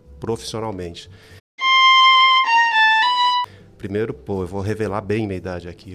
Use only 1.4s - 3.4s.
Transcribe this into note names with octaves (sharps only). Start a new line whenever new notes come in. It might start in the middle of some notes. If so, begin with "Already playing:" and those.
C6
A#5
A5
B5